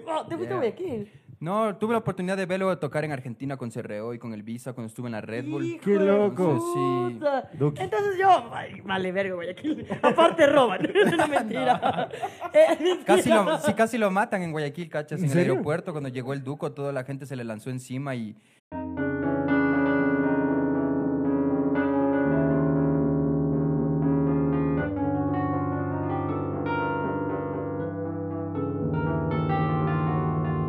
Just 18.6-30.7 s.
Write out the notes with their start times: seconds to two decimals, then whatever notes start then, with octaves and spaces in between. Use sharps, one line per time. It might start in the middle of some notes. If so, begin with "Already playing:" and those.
18.72 F2 D#4
18.97 C#3 D4
19.22 E3 C#4
19.48 C#3 D4
19.73 C#3
19.86 D4
19.99 F2
20.23 F2 D#4
20.48 E3
20.75 E3
20.99 F2
21.25 C#3
21.50 F2
21.75 C#3 D4
21.93 C#4
22.00 F3
22.13 D4
22.25 D#2
22.32 E4
22.50 D#2 F4
22.76 C#3
23.01 D#2
23.26 D#2
23.52 D#2
23.77 D#2
24.02 C#3
24.27 F3
24.53 F3
24.77 G2 D4
24.96 C#4
25.02 D3
25.15 F#4
25.27 F3
25.34 F#4
25.53 F3 F4
25.72 D4
25.78 F3
25.91 D#4
26.03 F3
26.09 G4
26.28 G2 A4
26.53 G2
26.66 A#4
26.79 G2
27.04 G2
27.30 G2
27.54 G2
27.80 E3 B4
28.05 E3
28.30 E3
28.55 C#3 A4
28.80 D#2
28.94 A#4
29.06 E3
29.31 D#2 A4
29.49 G4
29.56 D#2
29.69 F4
29.81 D#2
29.87 F4
30.06 D#2 F#4
30.31 D#2
30.44 F4